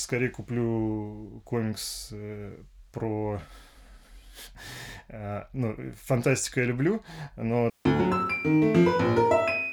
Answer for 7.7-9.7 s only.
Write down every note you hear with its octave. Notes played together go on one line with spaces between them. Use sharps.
D2
F#3
E6
D7
D#3
A3
F3
B4
A#1
A#4
E5
D#7